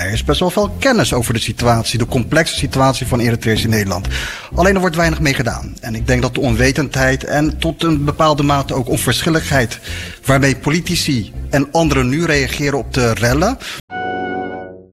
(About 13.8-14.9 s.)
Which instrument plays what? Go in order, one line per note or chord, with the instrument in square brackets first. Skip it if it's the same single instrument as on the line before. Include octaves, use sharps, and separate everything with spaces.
[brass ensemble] A#1 F#2 [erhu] F#5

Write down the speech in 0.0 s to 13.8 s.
Er is best wel veel kennis over de situatie, de complexe situatie van Eritreërs in Nederland. Alleen er wordt weinig mee gedaan. En ik denk dat de onwetendheid en tot een bepaalde mate ook onverschilligheid waarmee politici en anderen nu reageren op de rellen,